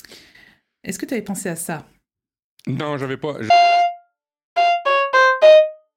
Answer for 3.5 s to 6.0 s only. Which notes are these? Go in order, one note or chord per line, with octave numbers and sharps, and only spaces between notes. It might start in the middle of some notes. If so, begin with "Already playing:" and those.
Already playing: F5
F5
C#5
C5
D#5